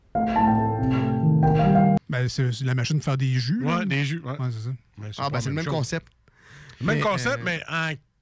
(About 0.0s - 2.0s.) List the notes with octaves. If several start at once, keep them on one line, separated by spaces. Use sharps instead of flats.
A3 F5
A2 A5
G5
A3
C3
A3
D#3
A#3 G5
G3 F5
F5